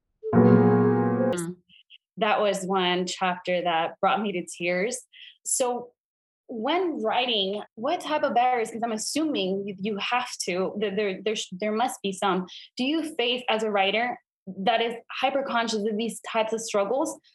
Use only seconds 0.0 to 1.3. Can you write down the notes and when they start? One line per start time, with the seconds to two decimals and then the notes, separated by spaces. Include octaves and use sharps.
0.23 A4
0.32 A#2 F#3 B3 G#4
1.17 C5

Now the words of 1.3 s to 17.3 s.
just that was one chapter that brought me to tears. So when writing, what type of barriers? Because I'm assuming you have to. There, there, there must be some. Do you face as a writer that is hyper conscious of these types of struggles,